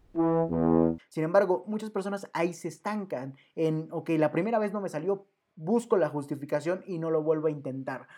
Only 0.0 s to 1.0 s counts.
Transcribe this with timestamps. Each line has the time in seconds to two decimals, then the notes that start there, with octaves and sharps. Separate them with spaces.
0.15 E3
0.49 E2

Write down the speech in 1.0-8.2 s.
Sin embargo, muchas personas ahí se estancan en, ok, la primera vez no me salió, busco la justificación y no lo vuelvo a intentar.